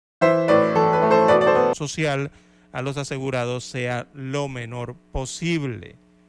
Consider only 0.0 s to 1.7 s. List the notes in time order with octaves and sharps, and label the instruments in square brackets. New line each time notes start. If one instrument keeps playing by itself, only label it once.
[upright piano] E3 C5 E5
A2 B4 D5
E3 A4
B4
A3
A4 C5
B2 B4 D5
D5
A4 C5
B3